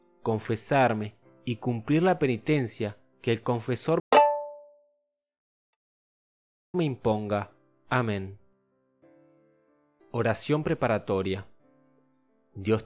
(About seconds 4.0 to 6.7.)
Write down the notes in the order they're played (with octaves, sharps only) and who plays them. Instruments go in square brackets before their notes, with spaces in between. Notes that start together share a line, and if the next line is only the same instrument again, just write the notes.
[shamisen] C4 D5 A5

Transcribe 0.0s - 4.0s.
confesarme y cumplir la penitencia que el confesor